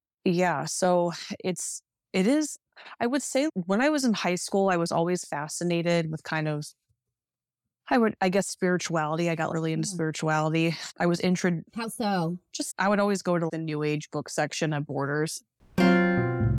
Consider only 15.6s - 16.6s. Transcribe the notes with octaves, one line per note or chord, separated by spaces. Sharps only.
F#3 C4 F4
B2
C2 A2